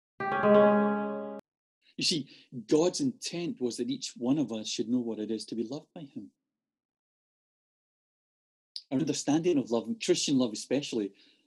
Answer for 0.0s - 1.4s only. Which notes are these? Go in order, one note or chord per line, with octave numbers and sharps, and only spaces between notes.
G4
C#4
G#3
C#4